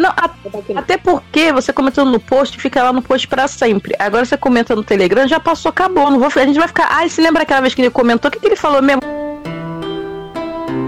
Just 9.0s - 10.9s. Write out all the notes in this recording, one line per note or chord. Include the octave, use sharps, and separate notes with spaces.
D4
E3
G4
E4
C3